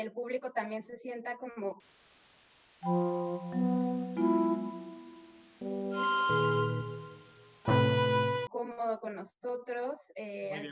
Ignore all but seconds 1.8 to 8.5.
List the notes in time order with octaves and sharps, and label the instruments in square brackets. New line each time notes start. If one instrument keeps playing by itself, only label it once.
[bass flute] F3 [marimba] G5 B5
[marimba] F#3 [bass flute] B3
[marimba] G#3 B3 F4 [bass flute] E4
[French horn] G3 [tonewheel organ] B3
[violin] C6 F6
[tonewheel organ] A#2 D#3 B4 [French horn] G#4
[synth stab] A2 C3 [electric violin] B4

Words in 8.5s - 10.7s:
cómodo con nosotros. Al